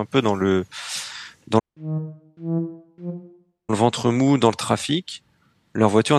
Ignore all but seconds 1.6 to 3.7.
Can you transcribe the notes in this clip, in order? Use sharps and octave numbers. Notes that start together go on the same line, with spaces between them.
D#3
E3
F3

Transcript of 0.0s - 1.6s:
un peu dans le dans